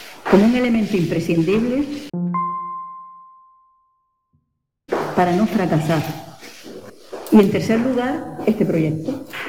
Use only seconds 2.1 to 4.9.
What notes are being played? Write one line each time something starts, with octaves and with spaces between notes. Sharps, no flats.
F3
C6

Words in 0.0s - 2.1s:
como un elemento imprescindible